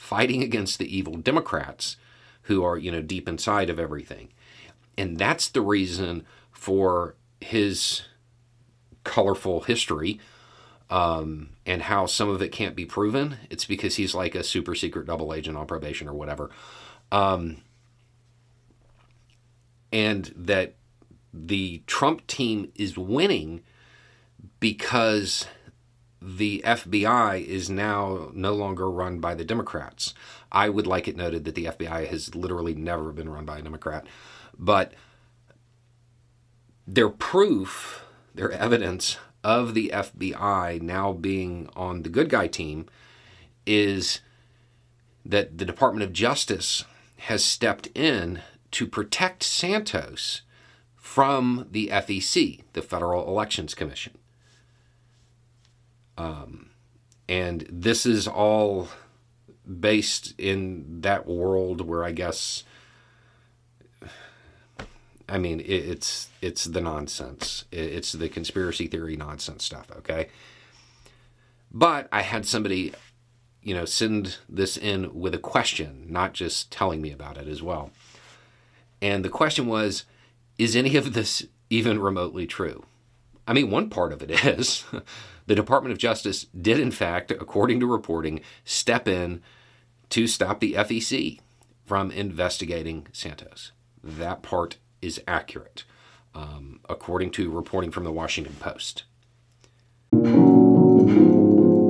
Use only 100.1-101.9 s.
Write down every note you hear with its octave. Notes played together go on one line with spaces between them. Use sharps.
A#2
F#3 C#4
A#2
F#3 C#4
G#2
F3 B3
G#2
F3 B3